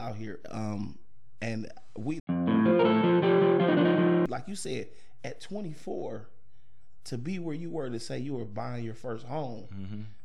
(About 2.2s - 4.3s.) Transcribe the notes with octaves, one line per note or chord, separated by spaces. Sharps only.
F2
A2
F3
A#4
A2 A4
F3
F3 G4
F3
F3 F4
D#4
F3 D4
D#4
F3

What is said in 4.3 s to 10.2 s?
like you said, at 24, to be where you were to say you were buying your first home, Mm-hmm.